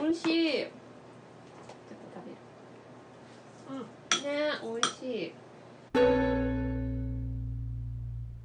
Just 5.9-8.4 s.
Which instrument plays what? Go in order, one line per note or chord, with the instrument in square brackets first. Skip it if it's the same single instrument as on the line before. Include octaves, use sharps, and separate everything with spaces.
[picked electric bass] A#1 C4 [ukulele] A4 B4 C#5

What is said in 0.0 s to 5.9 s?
美味しい。ちょっと食べる。ね美味しい。